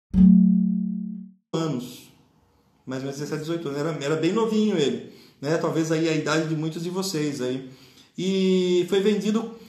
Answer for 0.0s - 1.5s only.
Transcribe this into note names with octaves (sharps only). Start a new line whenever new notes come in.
F#3 A3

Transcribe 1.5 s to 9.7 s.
anos. Mais ou menos 17, 18 anos. Era, era bem novinho ele. Né? Talvez aí a idade de muitos de vocês aí. E foi vendido.